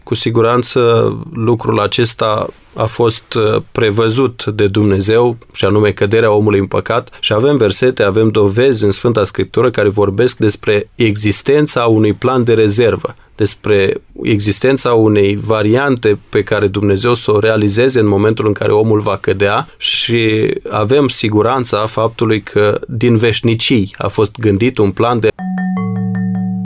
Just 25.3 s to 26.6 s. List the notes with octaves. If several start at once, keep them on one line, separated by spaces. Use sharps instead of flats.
F#3
F#3
A2
F#3
F#3
F#3